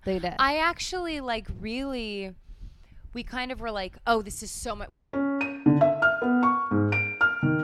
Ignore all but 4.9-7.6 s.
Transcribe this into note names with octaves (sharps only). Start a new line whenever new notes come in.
C#4
D#7
D3
E5
F6
B3
C#6
G#2
D7
F6
D#3